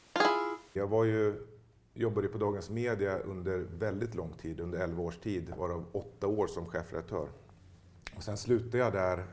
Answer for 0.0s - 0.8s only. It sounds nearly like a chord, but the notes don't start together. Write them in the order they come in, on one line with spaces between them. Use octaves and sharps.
F4 G#4 E4